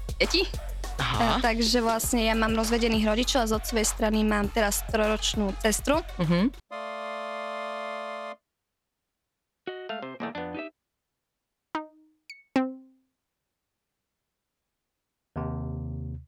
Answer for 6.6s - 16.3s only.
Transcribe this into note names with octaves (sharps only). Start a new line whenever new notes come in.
A3 D5 F5 C6 D#6
F#4 D#5
G#3 A3 F5
C3 C5
B1 E2 A3 A#3
F2 B3 D4
D#4 G4 E5
D#4
C#7
C4
D#2 C3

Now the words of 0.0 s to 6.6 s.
deti. Aha. E, takže vlastne ja mám rozvedených rodičov a z otcovej strany mám teraz troročnú sestru Uh-huh.